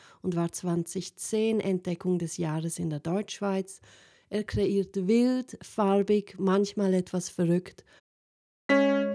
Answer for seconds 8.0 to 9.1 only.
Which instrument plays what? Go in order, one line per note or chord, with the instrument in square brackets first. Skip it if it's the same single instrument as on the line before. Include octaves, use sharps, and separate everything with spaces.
[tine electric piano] G#3 C#5 [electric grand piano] C#4 B6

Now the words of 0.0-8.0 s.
und war 2010 Entdeckung des Jahres in der Deutschschweiz, er kreiert wild, farbig, manchmal etwas verrückt